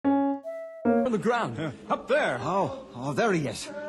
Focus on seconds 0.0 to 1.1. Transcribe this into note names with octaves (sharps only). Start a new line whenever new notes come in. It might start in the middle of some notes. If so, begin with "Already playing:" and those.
C#4
E5
A#3 C#5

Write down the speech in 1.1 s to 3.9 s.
on the ground. Up there. Oh, oh, there he is.